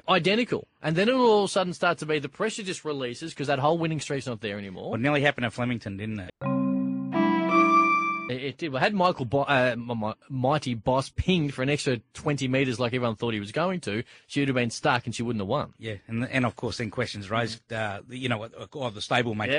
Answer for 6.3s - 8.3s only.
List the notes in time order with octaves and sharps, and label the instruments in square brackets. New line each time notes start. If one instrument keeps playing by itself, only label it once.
[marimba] C#3 G3 C4
[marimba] F#3 G#3 D4 [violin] E4
[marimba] E4 C#6 [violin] D6